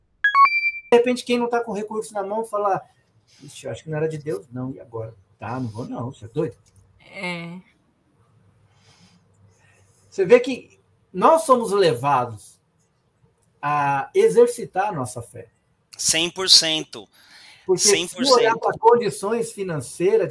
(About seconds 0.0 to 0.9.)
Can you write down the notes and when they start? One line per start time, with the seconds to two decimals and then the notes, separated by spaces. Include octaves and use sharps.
0.24 G#6
0.35 C#6
0.45 D7